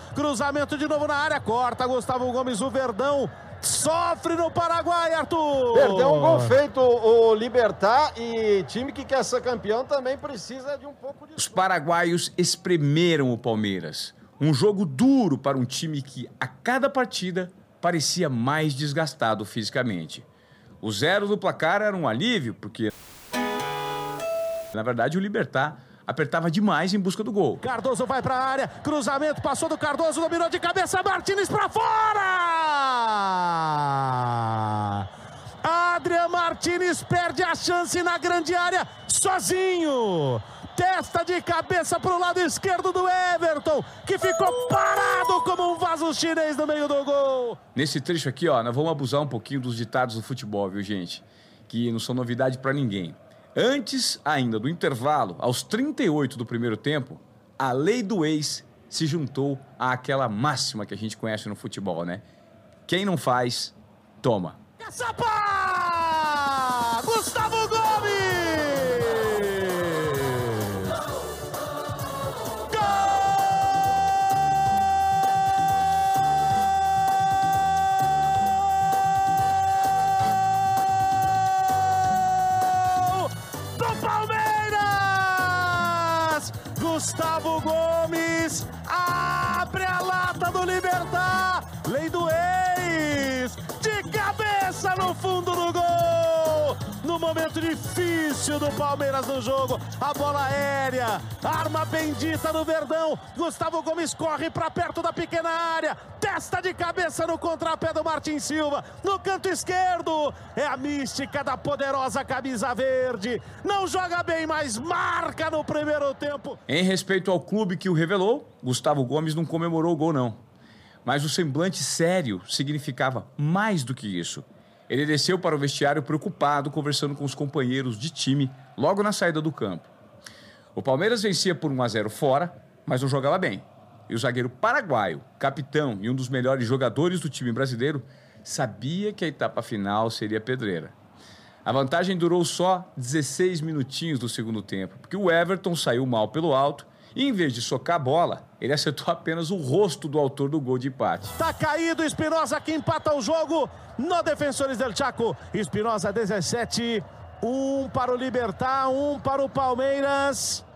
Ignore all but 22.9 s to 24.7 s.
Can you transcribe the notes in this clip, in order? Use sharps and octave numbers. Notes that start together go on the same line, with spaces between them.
G#3 B3 D#4 G#4 B4
D3
E5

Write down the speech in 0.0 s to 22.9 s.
Cruzamento de novo na área. Corta Gustavo Gomes, o Verdão. Sofre no Paraguai, Arthur! Perdeu um gol feito o Libertar e time que quer ser campeão também precisa de um pouco de. Os paraguaios espremeram o Palmeiras. Um jogo duro para um time que, a cada partida, parecia mais desgastado fisicamente. O zero do placar era um alívio, porque